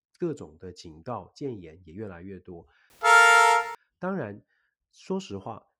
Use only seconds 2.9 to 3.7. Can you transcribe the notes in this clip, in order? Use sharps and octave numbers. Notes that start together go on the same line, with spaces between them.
A4 A#4 F5